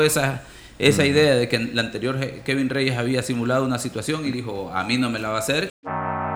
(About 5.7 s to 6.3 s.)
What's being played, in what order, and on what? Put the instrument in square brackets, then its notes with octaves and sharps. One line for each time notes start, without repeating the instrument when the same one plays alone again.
[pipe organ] F#2 D#3 A3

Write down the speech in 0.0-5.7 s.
esa esa idea de que el anterior Kevin Reyes había simulado una situación y dijo, a mí no me la va a hacer.